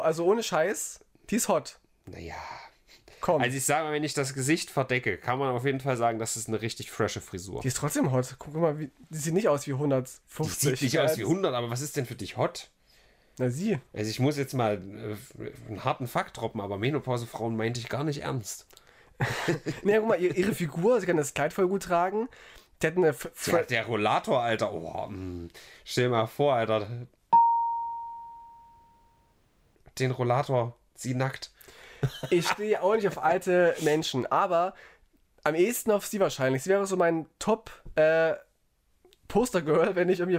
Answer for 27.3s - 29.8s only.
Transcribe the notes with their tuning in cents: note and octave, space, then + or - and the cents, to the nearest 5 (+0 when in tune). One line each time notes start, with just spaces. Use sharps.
A#5 -5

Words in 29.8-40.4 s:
Den Rollator, sie nackt. Ich stehe auch nicht auf alte Menschen, aber am ehesten auf sie wahrscheinlich. Sie wäre so mein Top äh, Postergirl, wenn ich irgendwie